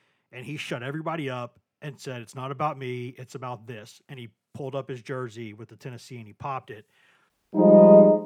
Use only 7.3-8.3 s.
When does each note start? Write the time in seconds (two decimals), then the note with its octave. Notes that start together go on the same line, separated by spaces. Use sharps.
7.54 F3 G3 G#3 D#4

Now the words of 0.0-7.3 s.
and he shut everybody up and said, "It's not about me, it's about this," and he pulled up his jersey with the Tennessee and he popped it.